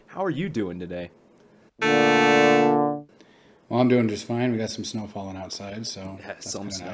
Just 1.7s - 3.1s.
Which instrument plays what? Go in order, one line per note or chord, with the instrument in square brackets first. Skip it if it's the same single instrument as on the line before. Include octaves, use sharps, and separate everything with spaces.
[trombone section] A#2 D3 [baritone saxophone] A3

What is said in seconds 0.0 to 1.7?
How are you doing today?